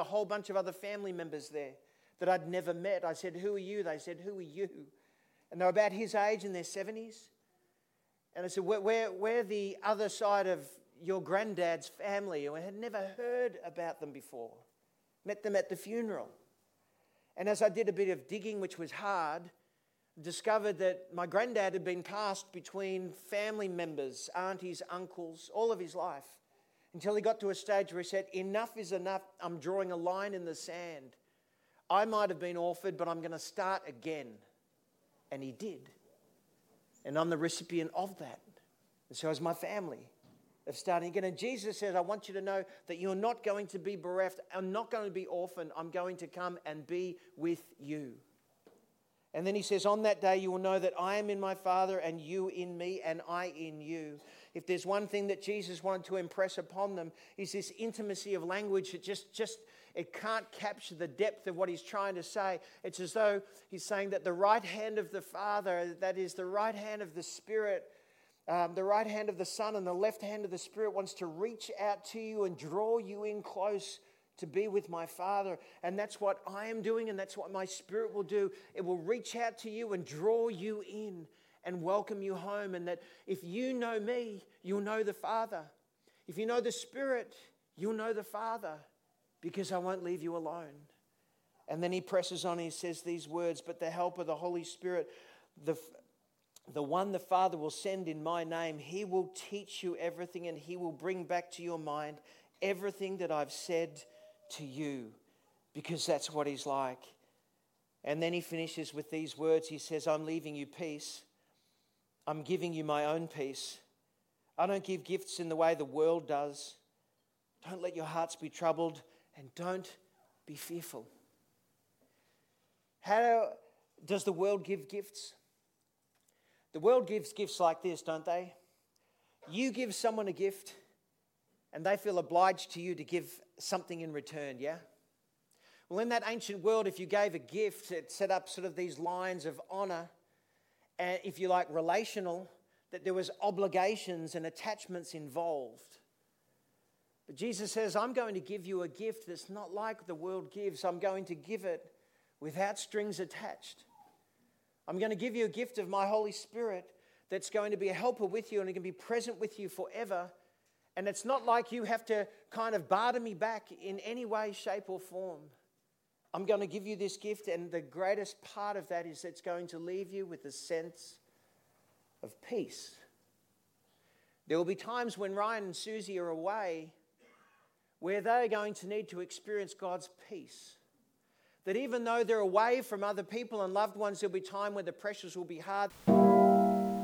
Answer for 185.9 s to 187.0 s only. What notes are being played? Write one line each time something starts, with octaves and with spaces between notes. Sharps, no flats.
G3 A#3 E4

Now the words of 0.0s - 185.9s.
a whole bunch of other family members there that I'd never met. I said, Who are you? They said, Who are you? And they were about his age in their 70s. And I said, We're, we're the other side of your granddad's family. And I had never heard about them before. Met them at the funeral. And as I did a bit of digging, which was hard, discovered that my granddad had been passed between family members, aunties, uncles, all of his life, until he got to a stage where he said, Enough is enough. I'm drawing a line in the sand. I might have been orphaned, but I'm going to start again. And he did. And I'm the recipient of that. And so is my family of starting again. And Jesus says, I want you to know that you're not going to be bereft. I'm not going to be orphaned. I'm going to come and be with you. And then he says, On that day you will know that I am in my Father, and you in me, and I in you. If there's one thing that Jesus wanted to impress upon them, is this intimacy of language that just, just it can't capture the depth of what he's trying to say. It's as though he's saying that the right hand of the Father, that is the right hand of the Spirit, um, the right hand of the Son, and the left hand of the Spirit wants to reach out to you and draw you in close to be with my Father. And that's what I am doing, and that's what my Spirit will do. It will reach out to you and draw you in and welcome you home. And that if you know me, you'll know the Father. If you know the Spirit, you'll know the Father because I won't leave you alone. And then he presses on, he says these words, but the help of the Holy Spirit, the, the one the Father will send in my name, he will teach you everything and he will bring back to your mind everything that I've said to you because that's what he's like. And then he finishes with these words He says, I'm leaving you peace. I'm giving you my own peace. I don't give gifts in the way the world does. Don't let your hearts be troubled and don't be fearful. How does the world give gifts? The world gives gifts like this, don't they? You give someone a gift, and they feel obliged to you to give something in return, yeah? Well, in that ancient world, if you gave a gift, it set up sort of these lines of honor, and if you like, relational, that there was obligations and attachments involved. But Jesus says, I'm going to give you a gift that's not like the world gives. I'm going to give it without strings attached. I'm going to give you a gift of my Holy Spirit that's going to be a helper with you and it can be present with you forever and it's not like you have to kind of barter me back in any way, shape, or form. I'm going to give you this gift, and the greatest part of that is it's going to leave you with a sense of peace. There will be times when Ryan and Susie are away where they're going to need to experience God's peace that even though they're away from other people and loved ones, there'll be time when the pressures will be hard.